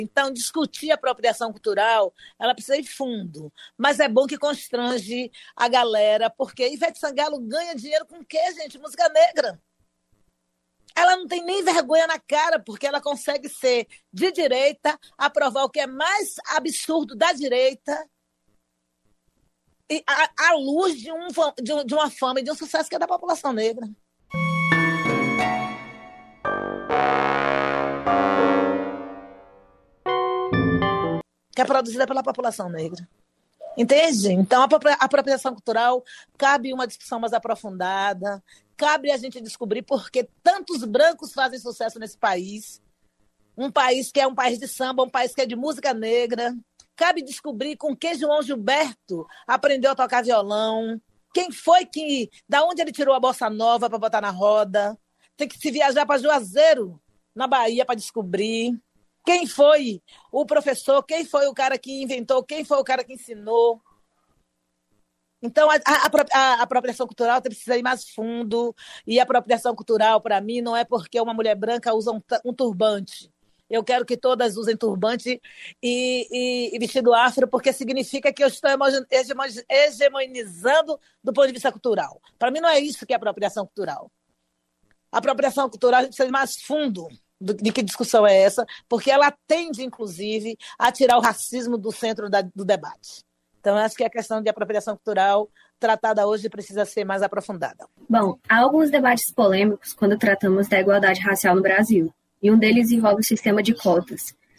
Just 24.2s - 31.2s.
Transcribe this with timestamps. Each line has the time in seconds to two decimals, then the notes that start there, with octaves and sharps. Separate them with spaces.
24.34 E3 C#6 C#7
24.72 E3 D#4 A6
25.05 C#2 C3 A3 D#4 A#4
25.39 C2 E5 F#5 A#5
26.45 G1 D5 D6 G6
26.90 C#2 A#4 F#5
28.06 G2 C#4 F5 D6
28.37 C#4 A#4 B4
30.06 F#4 B4 C6
30.52 A1 F2 D6 A6
30.82 G4 D5 C6
31.03 E3